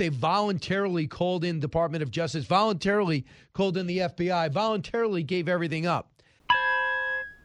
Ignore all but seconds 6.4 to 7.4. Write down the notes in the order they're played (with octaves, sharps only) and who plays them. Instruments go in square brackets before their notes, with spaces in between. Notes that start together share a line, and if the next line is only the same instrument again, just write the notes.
[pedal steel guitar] C5 A5 B5 [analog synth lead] G#6